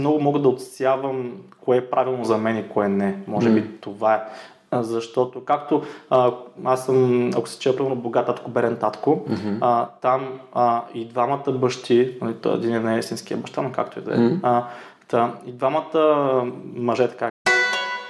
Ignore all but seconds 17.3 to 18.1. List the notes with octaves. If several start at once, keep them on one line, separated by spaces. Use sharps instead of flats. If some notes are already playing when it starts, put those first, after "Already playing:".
F#4 B4 B5
C#5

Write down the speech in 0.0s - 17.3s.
много мога да отсявам кое е правилно за мен и кое не. Може би mm. това е. Защото, както а, аз съм, ако се чея, примерно, богат татко, берен татко, mm-hmm. а, там а, и двамата бащи, нали, той един не е истинския баща, но както и да е, mm-hmm. и двамата мъже, така